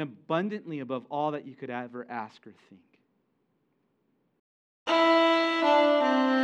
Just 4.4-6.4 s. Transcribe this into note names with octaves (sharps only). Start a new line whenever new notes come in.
E4
D4
C4